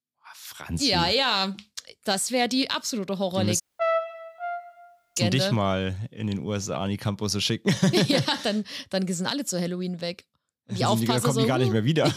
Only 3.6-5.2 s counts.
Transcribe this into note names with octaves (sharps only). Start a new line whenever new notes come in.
E5
F5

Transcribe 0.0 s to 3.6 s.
Franzi. Ja, ja. Das wäre die absolute Horrorlegende.